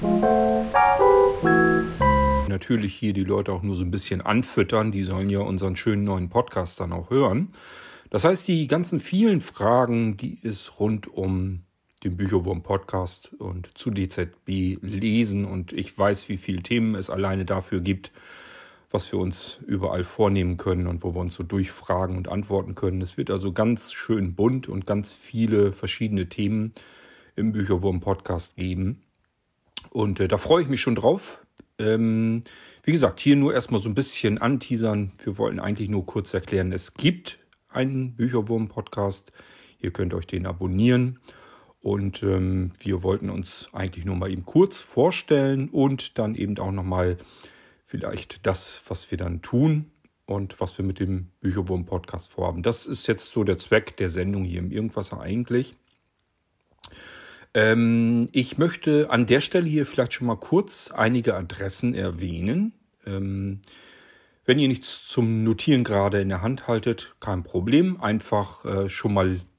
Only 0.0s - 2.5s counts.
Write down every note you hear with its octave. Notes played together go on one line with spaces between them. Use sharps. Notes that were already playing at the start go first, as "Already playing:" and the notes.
F3 G#3 F4
A3 C5 F#5
C#5 F#5 G#5 A#5 D6 F6
G4 G#4 B4 C5 B5
E3 A3 F#4 E6 G#6
C#2 C5 B5